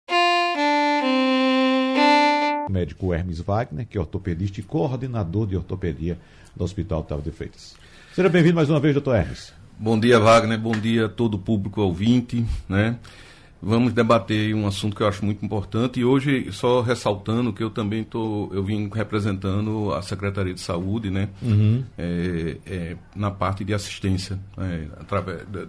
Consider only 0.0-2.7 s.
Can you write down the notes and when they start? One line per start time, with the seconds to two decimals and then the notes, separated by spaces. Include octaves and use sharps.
0.10 F4
0.56 D4
1.03 C4
1.96 D4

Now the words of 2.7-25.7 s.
médico Hermes Wagner, que é ortopedista e coordenador de ortopedia do Hospital Otávio de Freitas. Seja bem-vindo mais uma vez, doutor Hermes. Bom dia, Wagner. Bom dia a todo o público ouvinte, né? Vamos debater um assunto que eu acho muito importante e hoje só ressaltando que eu também tô, eu vim representando a Secretaria de Saúde, né? Uhum. É, é, na parte de assistência, é, através,